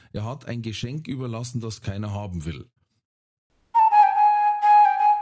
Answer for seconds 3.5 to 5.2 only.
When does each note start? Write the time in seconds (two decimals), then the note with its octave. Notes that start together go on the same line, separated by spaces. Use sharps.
3.75 A#5
3.79 A5
3.91 G#5
4.03 G5
4.15 G#5
4.62 G#5
4.85 G5
4.98 G#5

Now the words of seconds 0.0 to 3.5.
Er hat ein Geschenk überlassen, das keiner haben will.